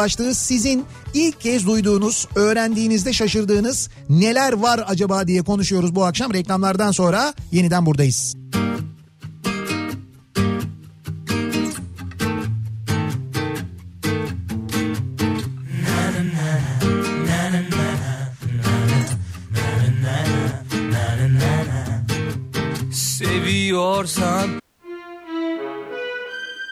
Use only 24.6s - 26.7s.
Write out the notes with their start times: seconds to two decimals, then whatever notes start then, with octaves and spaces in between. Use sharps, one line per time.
24.85 F4
25.26 E4
25.60 C#3
25.92 B4
26.30 G6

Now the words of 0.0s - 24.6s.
başlığı sizin ilk kez duyduğunuz, öğrendiğinizde şaşırdığınız neler var acaba diye konuşuyoruz bu akşam. Reklamlardan sonra yeniden buradayız. Seviyorsan